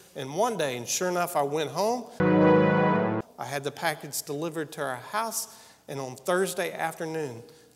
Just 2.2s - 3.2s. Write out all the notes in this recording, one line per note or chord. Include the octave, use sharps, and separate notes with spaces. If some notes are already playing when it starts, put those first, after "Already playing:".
Already playing: G#2 D#3 F#3 B4
B4
A2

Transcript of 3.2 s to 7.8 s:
I had the package delivered to our house. And on Thursday afternoon,